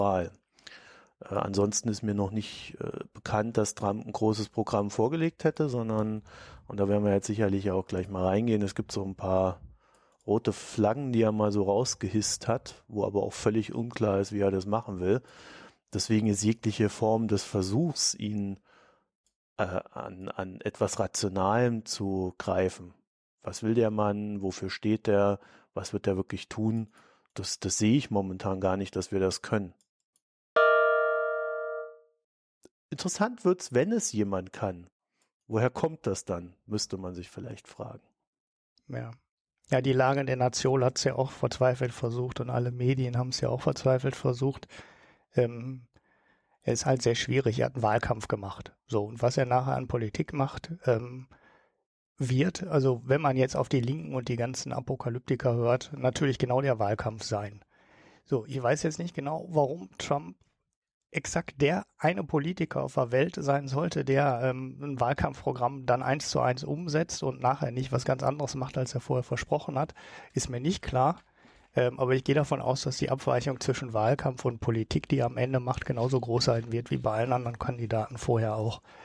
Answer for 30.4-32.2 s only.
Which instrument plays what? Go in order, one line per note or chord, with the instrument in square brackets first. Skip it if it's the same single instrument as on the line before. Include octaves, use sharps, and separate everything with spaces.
[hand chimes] A#4 D#5 E5 D6 F6